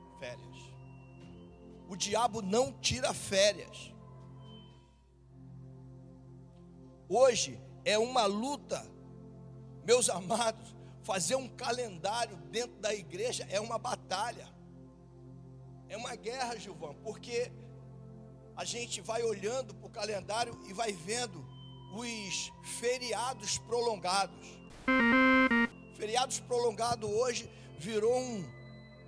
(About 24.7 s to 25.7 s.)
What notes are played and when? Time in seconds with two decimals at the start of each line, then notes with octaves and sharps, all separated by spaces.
24.88 C4
25.00 A#3
25.12 C4
25.51 A#3